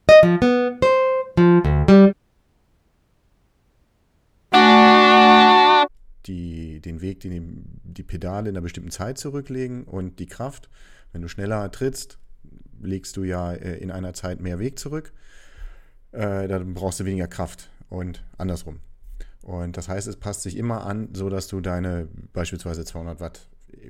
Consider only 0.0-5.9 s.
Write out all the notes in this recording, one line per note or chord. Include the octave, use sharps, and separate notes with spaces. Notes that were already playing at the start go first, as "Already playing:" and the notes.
D#5
F3
B3
C5
F3
D2
G3
A3 D4 F#4 F#5 G#5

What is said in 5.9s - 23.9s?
die, den Weg, den die, die Pedale in einer bestimmten Zeit zurücklegen und die Kraft. Wenn du schneller trittst, legst du ja äh, in einer Zeit mehr Weg zurück. Äh, dann brauchst du weniger Kraft und andersrum. Und das heißt, es passt sich immer an, so dass du deine beispielsweise 200 Watt